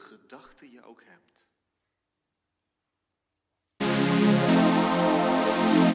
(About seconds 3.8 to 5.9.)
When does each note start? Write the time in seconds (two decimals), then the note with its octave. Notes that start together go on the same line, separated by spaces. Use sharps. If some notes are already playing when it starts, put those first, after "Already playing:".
Already playing: C#3 F3 G#3
4.48 F3 A3 C4 D#4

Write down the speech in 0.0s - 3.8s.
gedachten je ook hebt.